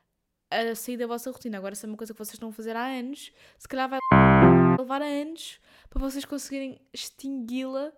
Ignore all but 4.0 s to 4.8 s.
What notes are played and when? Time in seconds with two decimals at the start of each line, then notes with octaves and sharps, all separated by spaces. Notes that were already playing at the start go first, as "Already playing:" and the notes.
Already playing: C6
4.11 C2
4.42 C3 F3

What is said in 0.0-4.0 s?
a sair da vossa rotina. Agora, se é uma coisa que vocês estão a fazer há anos, se calhar vai